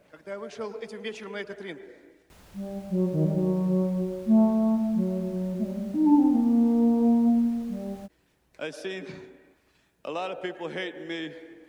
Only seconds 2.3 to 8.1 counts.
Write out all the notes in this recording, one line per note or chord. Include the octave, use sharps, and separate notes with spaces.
G3
F#3
D#3
G3
F#3
A3
F#3
F#3
A3
G3
D#4
D4
C4
A#3
G3